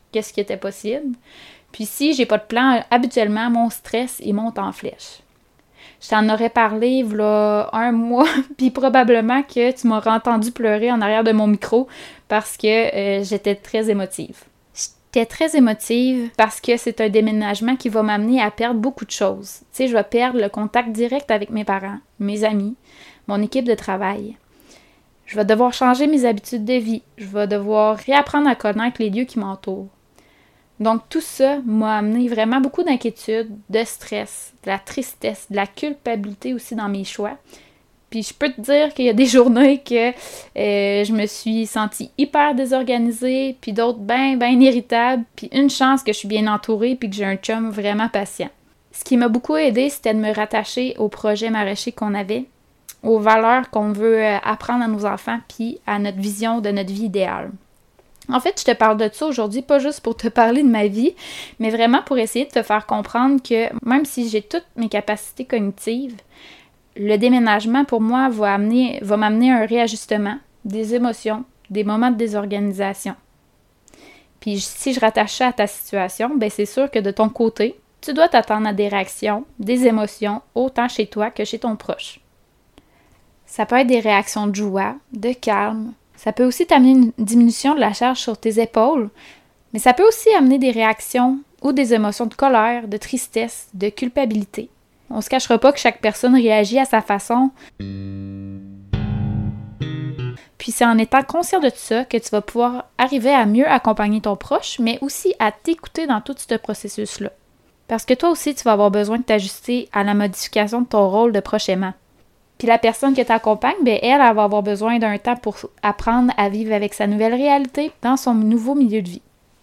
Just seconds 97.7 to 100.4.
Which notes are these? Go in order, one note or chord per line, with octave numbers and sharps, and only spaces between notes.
G2
F#1 G#2 C3 D#3
C3 D#3
B2